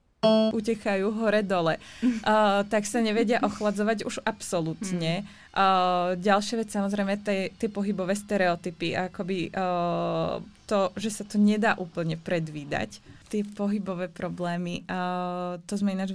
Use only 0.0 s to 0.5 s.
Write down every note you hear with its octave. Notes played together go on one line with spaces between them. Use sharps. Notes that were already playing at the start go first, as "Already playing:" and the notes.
A3